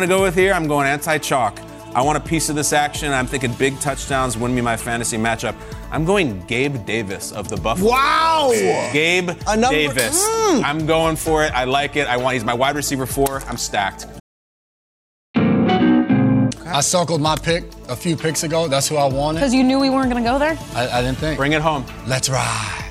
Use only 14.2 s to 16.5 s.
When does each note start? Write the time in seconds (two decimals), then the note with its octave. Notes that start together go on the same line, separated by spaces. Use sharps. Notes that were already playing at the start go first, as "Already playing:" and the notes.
15.36 F2 A2 D3 G3 A#3 C4
15.66 A2 F#3 F#4 G4 F#5
15.80 F#3 B3 D#4
16.10 A#2 C#3 G#3 C4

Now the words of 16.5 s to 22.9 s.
I circled my pick a few picks ago. That's who I wanted. Because you knew we weren't gonna go there. I, I didn't think. Bring it home. Let's ride.